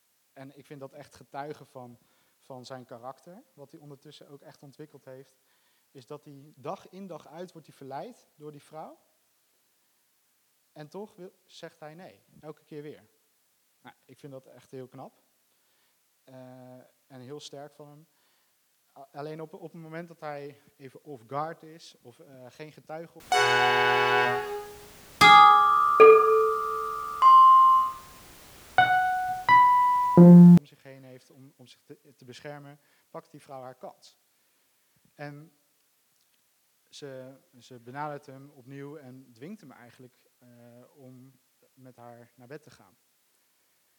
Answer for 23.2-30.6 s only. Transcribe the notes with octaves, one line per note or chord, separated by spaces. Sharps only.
B2 G#4 F#5
G#4 D6 D#6 F6
A4
C6
F#5
B5
F3